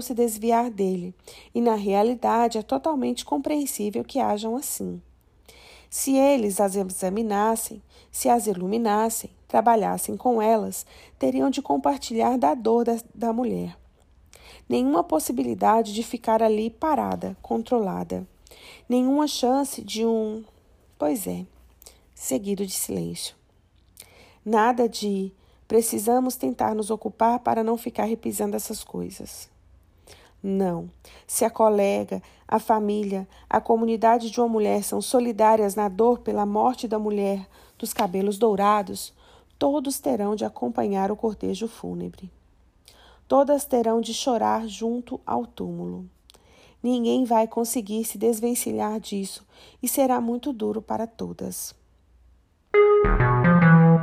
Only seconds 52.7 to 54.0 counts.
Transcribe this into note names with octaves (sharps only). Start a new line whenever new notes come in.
G#4
D#1
B2
F3
E3